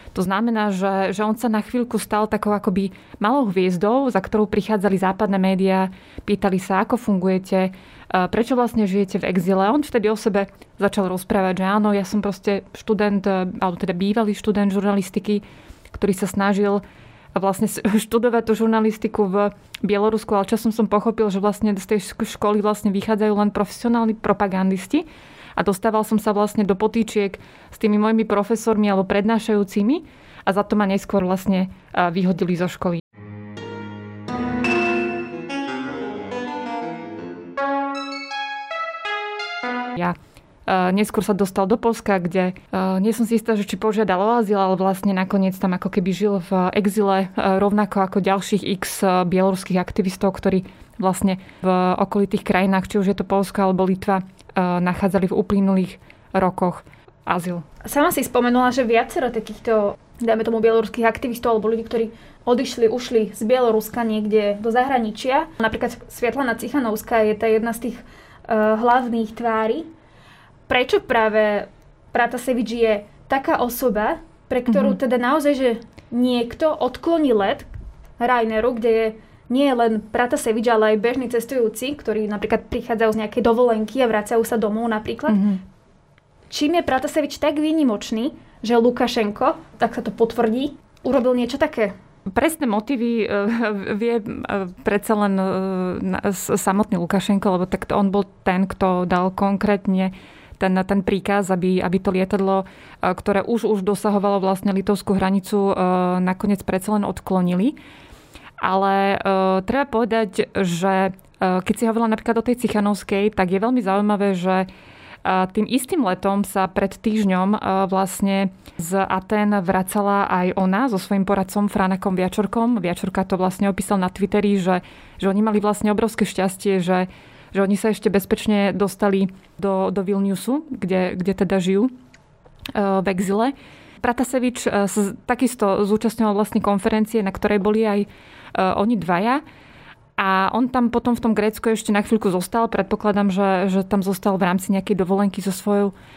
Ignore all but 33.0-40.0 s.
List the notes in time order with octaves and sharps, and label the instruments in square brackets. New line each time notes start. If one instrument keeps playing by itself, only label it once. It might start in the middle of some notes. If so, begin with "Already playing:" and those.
[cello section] G#2
[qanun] A#4
[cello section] D#2 A2 B4 [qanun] B3
[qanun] B3 [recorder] F4 [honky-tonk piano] E7
[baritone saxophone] E3
C#4
C3
D#2
G#3
G2
B3
D4
A#3
E3
G#2
F2
[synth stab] C#4
E6
C#7
G#5
E5
G#4
F5
B3